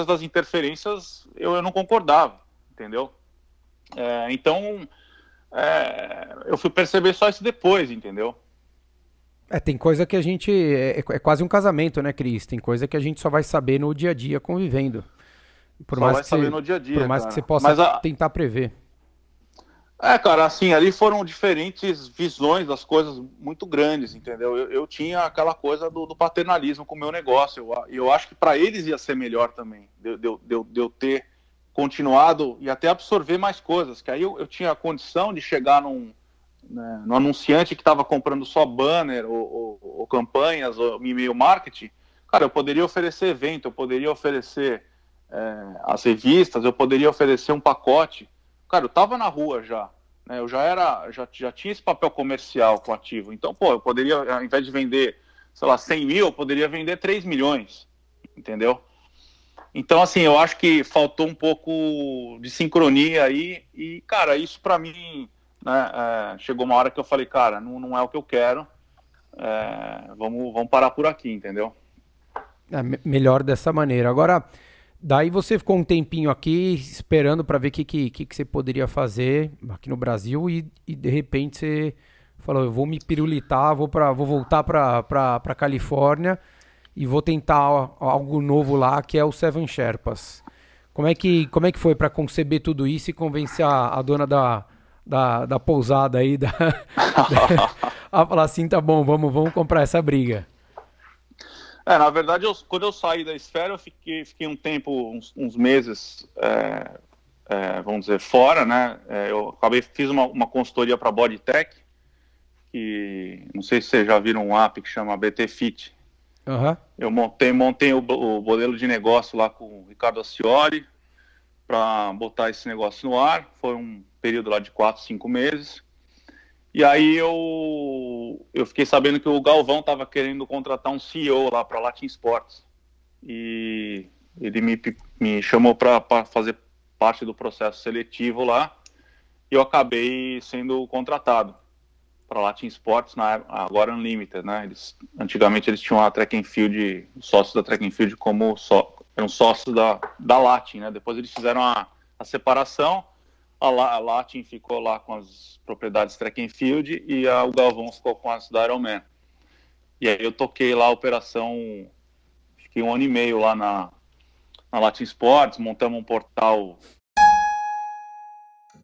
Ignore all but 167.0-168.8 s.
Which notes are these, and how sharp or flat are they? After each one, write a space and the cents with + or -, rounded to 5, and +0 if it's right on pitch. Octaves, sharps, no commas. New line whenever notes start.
G#5 +10